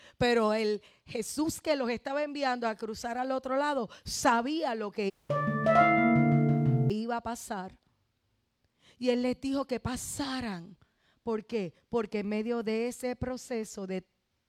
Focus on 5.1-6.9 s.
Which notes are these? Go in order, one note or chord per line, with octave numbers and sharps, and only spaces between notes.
D3 D5
A3
A3 E5
F5
E4
A#3
D3
D3
D3
C3